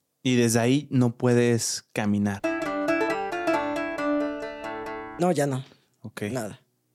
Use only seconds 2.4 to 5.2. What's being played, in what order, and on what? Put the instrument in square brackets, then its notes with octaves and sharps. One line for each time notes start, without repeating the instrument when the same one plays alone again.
[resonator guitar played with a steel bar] A2 E4
E4
G3 D4
A2 E4
A4
G3 G4
A2 F4
E4
A2 D4
A2 E4
G3 D4
A3
A3
A2
A2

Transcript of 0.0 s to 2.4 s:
Y desde ahí no puedes caminar.